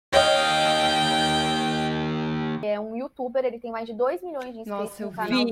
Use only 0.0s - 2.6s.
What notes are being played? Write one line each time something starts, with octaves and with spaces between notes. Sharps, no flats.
D#2 C#5 D#5 F5 G5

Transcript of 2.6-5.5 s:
é um youtuber, ele tem mais de 2 milhões de inscritos Nossa, no canal vi.